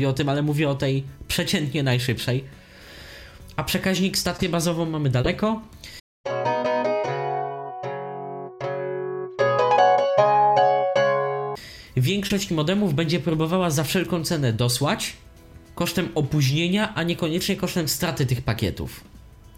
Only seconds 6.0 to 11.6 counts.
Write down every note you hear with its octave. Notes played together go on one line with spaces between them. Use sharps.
B2 G#3 C#4 F#4
B3 D#4
B3 D#4
D#4 G#4
C#3 F#3 F#4 B4
C#3 F#3
C#3 F#3
B2 G#3 G#4 C#5
B4 D#5
G#5
C#5 F#5
C#5 F#5
C#3 G#3 D#5 G#5
C#5 F#5
C#3 G#3 C#5 F#5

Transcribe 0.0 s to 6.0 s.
o tym, ale mówię o tej przeciętnie najszybszej, a przekaźnik stację bazową mamy daleko,